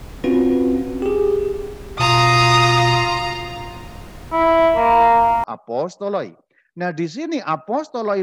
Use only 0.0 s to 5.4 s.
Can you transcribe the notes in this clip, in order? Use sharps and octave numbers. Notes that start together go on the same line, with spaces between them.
C4 C#4 F4 F#4 B4
G4 G#4
B2 F4 A#5 D#6
E4
A#3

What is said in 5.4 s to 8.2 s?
apostoloi. Nah, di sini apostoloi